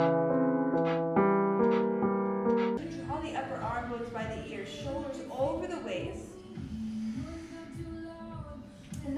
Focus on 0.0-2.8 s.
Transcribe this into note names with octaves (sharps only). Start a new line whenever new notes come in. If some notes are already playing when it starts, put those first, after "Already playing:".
Already playing: C#3 E3
C4
E3
G3
A#3
G3
A#3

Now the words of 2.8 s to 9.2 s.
to draw the upper arm bones by the ears, shoulders over the waist. And